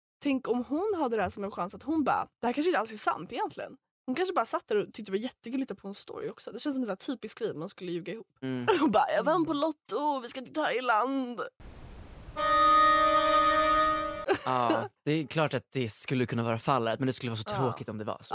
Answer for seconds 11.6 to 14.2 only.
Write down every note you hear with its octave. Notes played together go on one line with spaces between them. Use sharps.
D4 D#4 D#5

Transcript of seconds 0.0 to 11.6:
tänk om hon hade det här som en chans att hon bara, det här kanske inte alls är sant egentligen. Hon kanske bara satt där och tyckte det var jättegulligt på en story också. Det känns som en sån här typisk grej man skulle ljuga ihop. Mm. Hon bara, jag vann på Lotto, vi ska till Thailand.